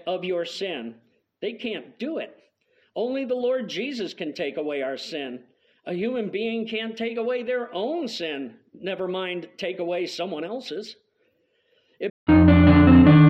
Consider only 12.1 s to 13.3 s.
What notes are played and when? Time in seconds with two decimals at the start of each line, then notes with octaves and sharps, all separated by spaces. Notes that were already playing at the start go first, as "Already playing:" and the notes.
12.28 F2 D#4
12.48 D4
12.67 D3 D4
12.87 C4
13.05 D#3 D4